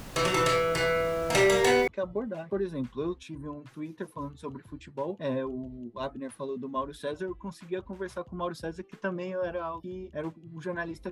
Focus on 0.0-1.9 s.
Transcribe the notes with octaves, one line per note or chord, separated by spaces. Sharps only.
E3
F#3
E3
E3
E3
A#3
G3
A#3
B3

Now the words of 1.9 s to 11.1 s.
que abordar. Por exemplo, eu tive um Twitter falando sobre futebol, é, o Abner falou do Mauro César, eu conseguia conversar com o Mauro César, que também era que era o jornalista